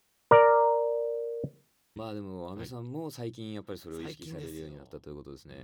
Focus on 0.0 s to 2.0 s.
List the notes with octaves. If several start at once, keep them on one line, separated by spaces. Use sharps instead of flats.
A#4 D5